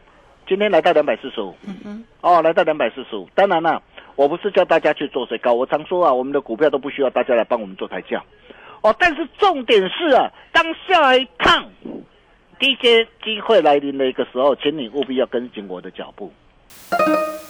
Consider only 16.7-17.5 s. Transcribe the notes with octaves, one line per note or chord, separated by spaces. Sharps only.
F5
D#5
D#4
D#5